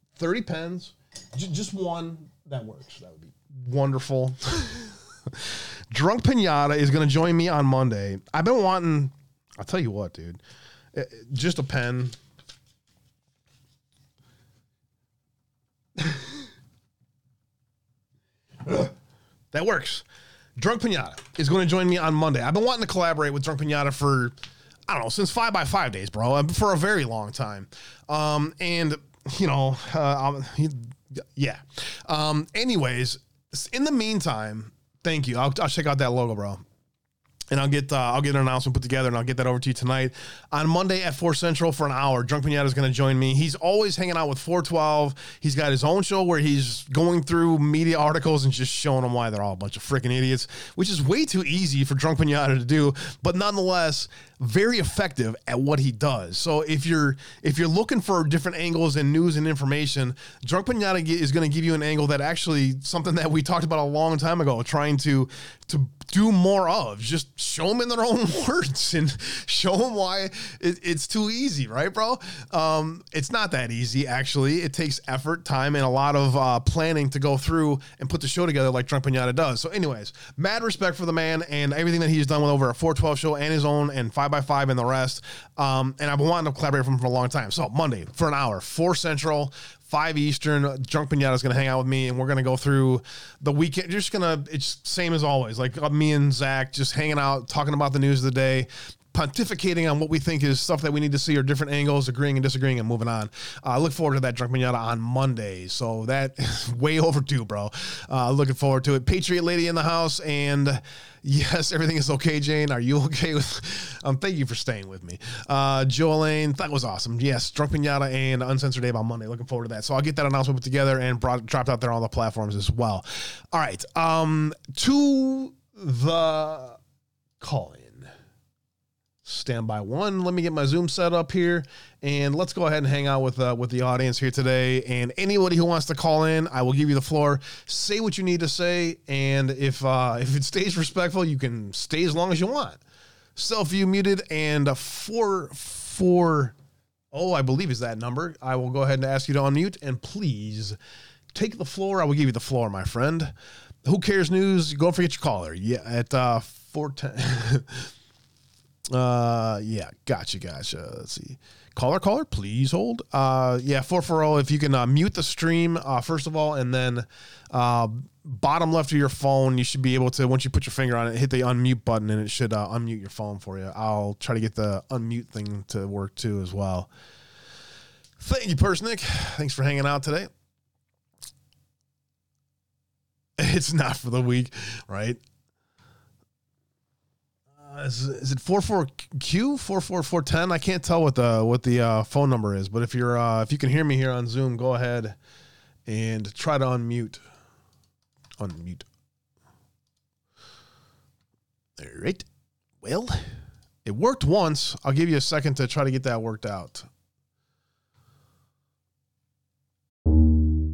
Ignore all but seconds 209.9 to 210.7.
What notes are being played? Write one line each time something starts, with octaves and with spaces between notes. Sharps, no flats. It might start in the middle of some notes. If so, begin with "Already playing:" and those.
D#2